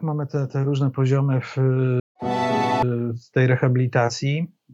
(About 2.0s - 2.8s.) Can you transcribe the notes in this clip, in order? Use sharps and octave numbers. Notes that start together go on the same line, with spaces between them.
G2 B2 F#4 B4 E5 A5
A2 C#3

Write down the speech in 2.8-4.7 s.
w tej rehabilitacji.